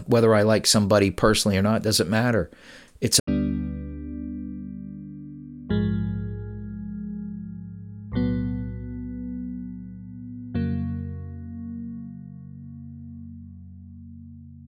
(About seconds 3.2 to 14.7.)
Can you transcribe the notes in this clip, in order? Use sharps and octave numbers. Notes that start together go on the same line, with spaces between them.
D2 D3 G3 B3 D4
A#1 G#2 F3 G#3
B1 A2 F#3 B3
F2 C#3 F#3 A#3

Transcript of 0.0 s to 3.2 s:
whether I like somebody personally or not doesn't matter. It's